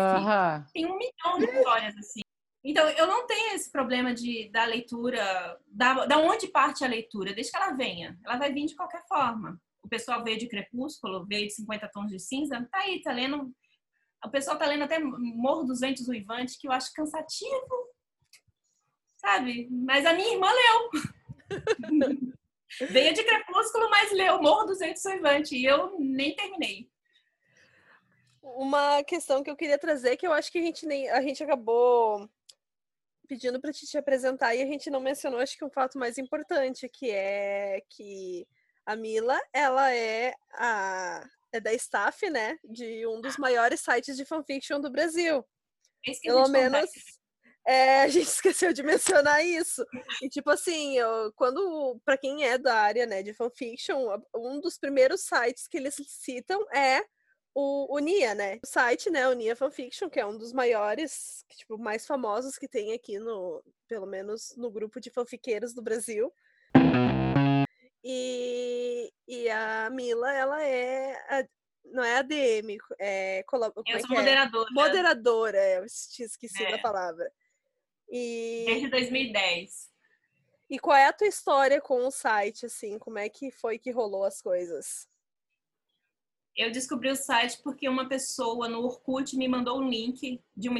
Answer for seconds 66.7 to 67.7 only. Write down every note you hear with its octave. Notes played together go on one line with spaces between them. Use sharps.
E1 D#2 E3 C4
B2
C2
C#3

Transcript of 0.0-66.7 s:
Uhum. Tem um milhão de histórias assim. Então, eu não tenho esse problema de da leitura, da, da onde parte a leitura, desde que ela venha. Ela vai vir de qualquer forma. O pessoal veio de Crepúsculo, veio de 50 Tons de Cinza, tá aí, tá lendo. O pessoal tá lendo até Morro dos Ventos Uivantes, que eu acho cansativo. Sabe? Mas a minha irmã leu. Veio de Crepúsculo, mas leu Morro do Vento Soivante e eu nem terminei. Uma questão que eu queria trazer, que eu acho que a gente nem a gente acabou pedindo para te, te apresentar e a gente não mencionou, acho que um fato mais importante, que é que a Mila, ela é a é da staff, né, de um dos maiores sites de fanfiction do Brasil. Pelo menos é, a gente esqueceu de mencionar isso. E tipo assim, eu, quando para quem é da área, né, de fanfiction, um dos primeiros sites que eles citam é o, o Nia, né? O site, né, o Nia Fanfiction, que é um dos maiores, tipo, mais famosos que tem aqui no, pelo menos no grupo de fanfiqueiros do Brasil.